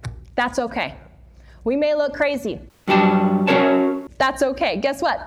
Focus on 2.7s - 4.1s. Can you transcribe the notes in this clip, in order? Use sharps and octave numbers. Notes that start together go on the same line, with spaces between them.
G2 F#3 G4 A5
C#4 F#4 A#4 C#5 A5